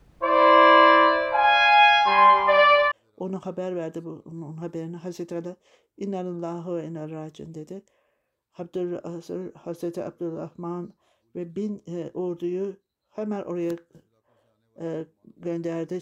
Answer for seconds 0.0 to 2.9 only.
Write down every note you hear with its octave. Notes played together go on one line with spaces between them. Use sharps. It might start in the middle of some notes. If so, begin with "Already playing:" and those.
E4 C5 D5
F5 G#5
G3 C6
D5